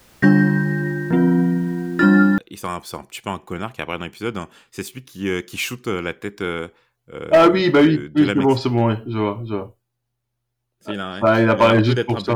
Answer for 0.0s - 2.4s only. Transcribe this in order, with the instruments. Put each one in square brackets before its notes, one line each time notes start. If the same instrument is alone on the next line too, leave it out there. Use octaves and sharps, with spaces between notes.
[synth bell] D3 G3 D4 F4 G6 A#6
F3 C4 F4
G3 D4 F4 F6 A6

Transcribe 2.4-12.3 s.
c'est un, c'est un petit peu un connard qui apparaît dans l'épisode. hein. C'est celui qui, euh, qui shoot euh, la tête euh, Ah oui, bah oui, oui c'est bon, c'est bon, oui, je vois, je vois. C'est- Il a, Bah, il apparaît juste pour un ça.